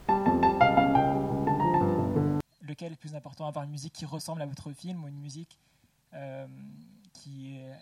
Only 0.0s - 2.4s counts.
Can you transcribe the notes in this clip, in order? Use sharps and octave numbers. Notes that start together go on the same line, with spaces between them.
G3 A5
F2 A5
G3 A5
C#2 F5
C#3 F5
C#2 G5
G3
C#2
D3 A5
F3 A#5
A5
G2
G1
D3